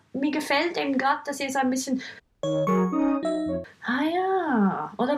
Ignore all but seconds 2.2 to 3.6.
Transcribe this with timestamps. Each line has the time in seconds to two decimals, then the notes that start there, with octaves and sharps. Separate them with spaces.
2.43 D#3 C#5
2.67 F#3 G#4 A#4 C#6
2.92 C#4 D#4 D#6
3.23 F#3 D#4 E5
3.46 F2 C#5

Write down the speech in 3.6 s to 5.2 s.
ah ja, oder?